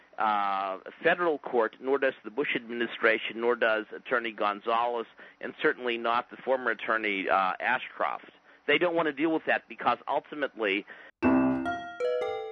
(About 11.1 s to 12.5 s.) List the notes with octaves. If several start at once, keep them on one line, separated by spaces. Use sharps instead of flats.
C2 C3 E4 E7
F5 F6
B4 D#5
A4 G5